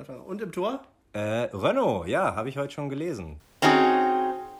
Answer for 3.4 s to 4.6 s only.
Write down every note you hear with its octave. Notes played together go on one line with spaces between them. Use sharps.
C4 C#4 D#4 F#4 G#4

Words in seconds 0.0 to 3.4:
Und im Tor? Äh, Renault, ja, habe ich heute schon gelesen.